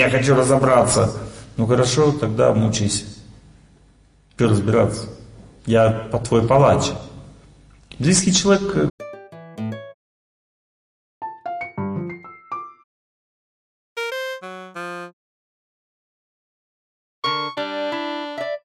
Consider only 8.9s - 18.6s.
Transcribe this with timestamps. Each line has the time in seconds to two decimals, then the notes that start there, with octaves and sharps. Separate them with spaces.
9.00 D5
9.13 G4
9.32 E3
9.58 A2
9.72 C#5
11.22 A5
11.46 F5
11.61 C#7
11.78 G2
11.96 F3
12.10 C7
12.24 E6
12.52 D6
13.97 A#4
14.11 C5
14.42 F#3
14.75 F3
17.24 D3 A#4 C#6
17.57 G3 D4
17.92 E4
18.38 D5 E5